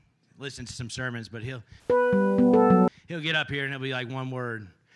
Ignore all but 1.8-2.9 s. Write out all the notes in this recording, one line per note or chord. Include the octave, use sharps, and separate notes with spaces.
B4
G3
B3
A4
F#3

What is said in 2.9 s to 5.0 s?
he'll get up here and it'll be like one word.